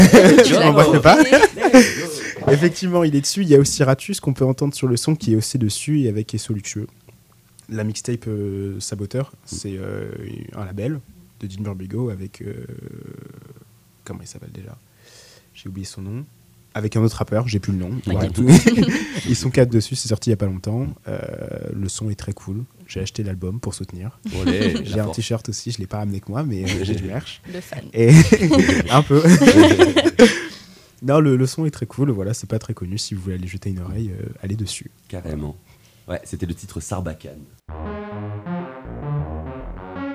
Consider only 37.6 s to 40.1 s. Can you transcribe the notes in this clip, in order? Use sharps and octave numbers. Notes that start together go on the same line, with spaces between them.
D#2
G#3
G#2
F3
C3
A#1
D3
D#2
C3
F1
F#2
C#4